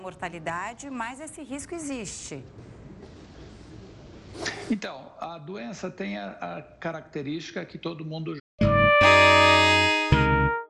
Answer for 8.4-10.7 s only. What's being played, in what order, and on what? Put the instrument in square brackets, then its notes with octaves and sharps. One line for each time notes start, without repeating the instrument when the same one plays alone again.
[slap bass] F#1 G#2 G#3 [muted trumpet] D5
[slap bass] F#2 [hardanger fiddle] D#4 G#4
[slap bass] C#2 C3 D#3 [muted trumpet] A#4